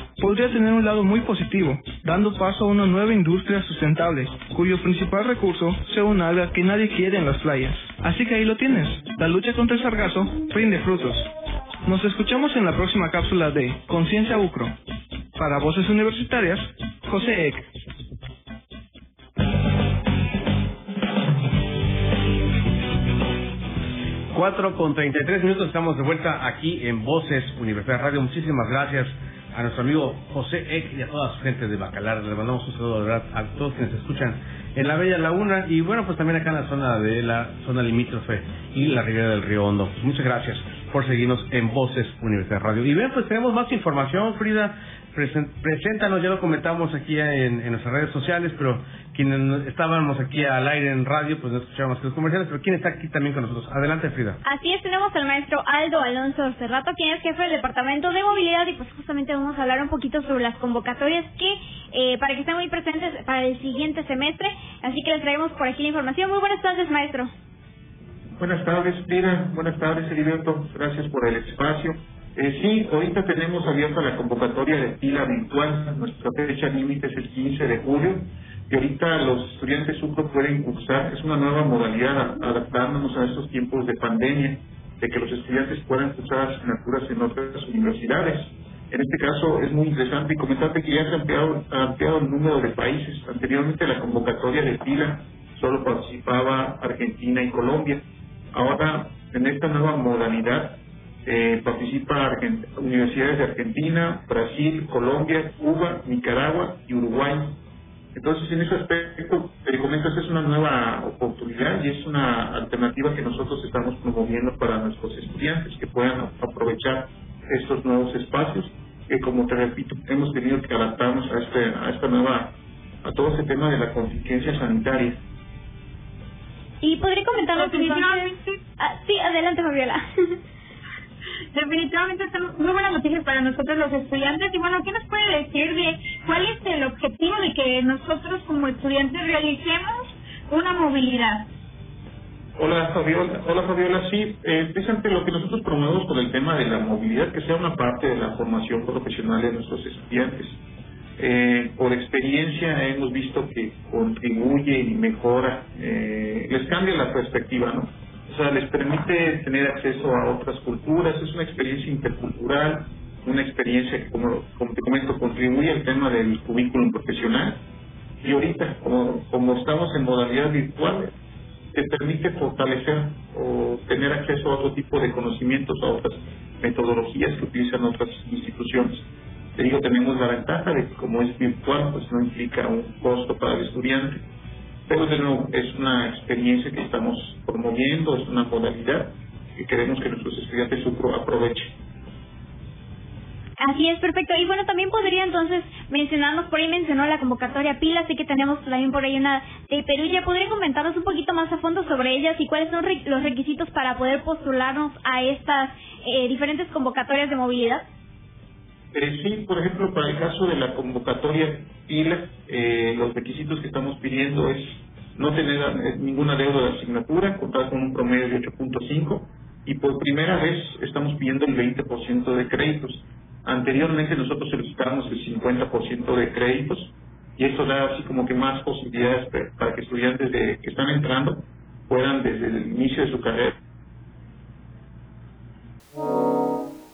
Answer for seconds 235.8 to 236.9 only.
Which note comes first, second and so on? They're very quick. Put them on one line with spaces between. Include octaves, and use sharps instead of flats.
D3 D#4 C#4 B3 F#3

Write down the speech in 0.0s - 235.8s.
podría tener un lado muy positivo, dando paso a una nueva industria sustentable, cuyo principal recurso sea un alga que nadie quiere en las playas. Así que ahí lo tienes, la lucha contra el sargazo rinde frutos. Nos escuchamos en la próxima cápsula de Conciencia Ucro. Para Voces Universitarias, José Eck. Cuatro con treinta y tres minutos estamos de vuelta aquí en Voces Universidad Radio. Muchísimas gracias a nuestro amigo José Eck y a toda su gente de Bacalar. Le mandamos un saludo a todos quienes escuchan en la Bella Laguna y bueno, pues también acá en la zona de la zona limítrofe y la ribera del Río Hondo. Muchas gracias por seguirnos en Voces Universidad Radio. Y bien, pues tenemos más información, Frida. Preséntanos, ya lo comentamos aquí en, nuestras redes sociales, pero quienes estábamos aquí al aire en radio, pues no escuchábamos los comerciales, pero ¿quién está aquí también con nosotros? Adelante, Frida. Así es, tenemos al maestro Aldo Alonso Cerrato, quien es jefe del Departamento de Movilidad, y pues justamente vamos a hablar un poquito sobre las convocatorias que, eh, para que estén muy presentes para el siguiente semestre, así que les traemos por aquí la información. Muy buenas tardes, maestro. Buenas tardes, Frida. Buenas tardes, Heriberto. Gracias por el espacio. Eh, sí, ahorita tenemos abierta la convocatoria de fila virtual. Nuestra fecha límite es el 15 de julio. Y ahorita los estudiantes UCRO pueden cursar. Es una nueva modalidad adaptándonos a estos tiempos de pandemia, de que los estudiantes puedan cursar asignaturas en otras universidades. En este caso es muy interesante y comentarte que ya se ha ampliado, ha ampliado el número de países. Anteriormente la convocatoria de pila solo participaba Argentina y Colombia. Ahora, en esta nueva modalidad, eh, participa universidades de Argentina, Brasil, Colombia, Cuba, Nicaragua y Uruguay. Entonces, en ese aspecto, te comento, es una nueva oportunidad y es una alternativa que nosotros estamos promoviendo para nuestros estudiantes que puedan aprovechar estos nuevos espacios que, como te repito, hemos tenido que adaptarnos a, este, a esta nueva, a todo este tema de la contingencia sanitaria. ¿Y podría comentarnos Definitivamente. Ah, sí, adelante, Fabiola. Definitivamente es muy buena noticia para nosotros los estudiantes. Y bueno, ¿qué nos puede decir de cuál es el objetivo de que nosotros como estudiantes realicemos una movilidad? Hola Fabiola, hola Fabiola, sí, eh, precisamente lo que nosotros promovemos con el tema de la movilidad, que sea una parte de la formación profesional de nuestros estudiantes. Eh, por experiencia hemos visto que contribuye y mejora, eh, les cambia la perspectiva, ¿no? O sea, les permite tener acceso a otras culturas, es una experiencia intercultural, una experiencia que, como, como te comento, contribuye al tema del currículum profesional. Y ahorita, como, como estamos en modalidad virtual, te permite fortalecer o tener acceso a otro tipo de conocimientos, a otras metodologías que utilizan otras instituciones. Te digo, tenemos la ventaja de que como es virtual, pues no implica un costo para el estudiante pero de nuevo, es una experiencia que estamos promoviendo, es una modalidad que queremos que nuestros estudiantes aprovechen. Así es, perfecto. Y bueno, también podría entonces mencionarnos, por ahí mencionó la convocatoria PILA, así que tenemos también por ahí una de Perú. ¿Ya podría comentarnos un poquito más a fondo sobre ellas y cuáles son los requisitos para poder postularnos a estas eh, diferentes convocatorias de movilidad? Eh, sí, por ejemplo, para el caso de la convocatoria PILA, eh, los requisitos que estamos pidiendo es no tener eh, ninguna deuda de asignatura, contar con un promedio de 8.5 y por primera vez estamos pidiendo el 20% de créditos. Anteriormente nosotros solicitábamos el 50% de créditos y eso da así como que más posibilidades para que estudiantes de, que están entrando puedan desde el inicio de su carrera.